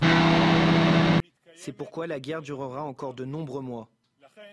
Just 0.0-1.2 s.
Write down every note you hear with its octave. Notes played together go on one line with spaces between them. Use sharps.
E2 G2